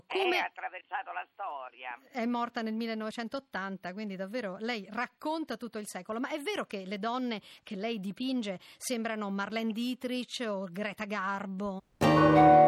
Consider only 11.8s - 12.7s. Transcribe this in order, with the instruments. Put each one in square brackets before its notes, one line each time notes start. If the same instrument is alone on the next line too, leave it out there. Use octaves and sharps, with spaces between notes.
[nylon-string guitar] D#2 D#3 G4 [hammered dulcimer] D3
[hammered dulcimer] A#2 B4 C#5
[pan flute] F#5